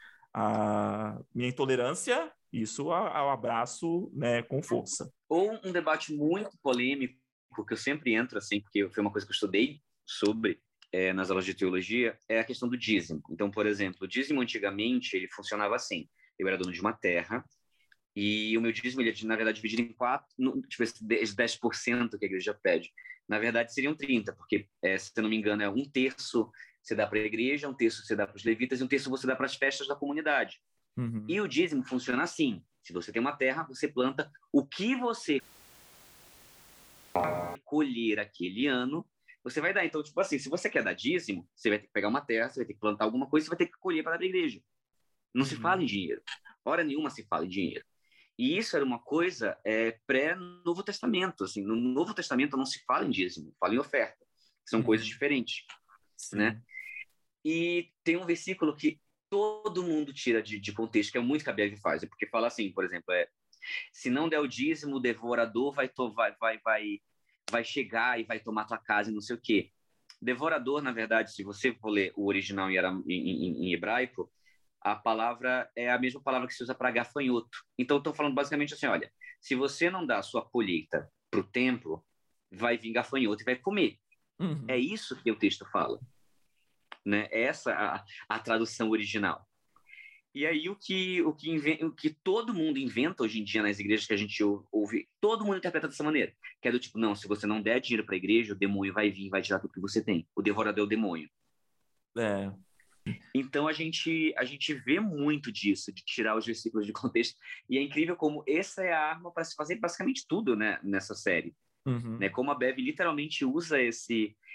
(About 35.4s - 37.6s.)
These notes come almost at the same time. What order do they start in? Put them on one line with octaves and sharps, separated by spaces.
F2 A#2 D#3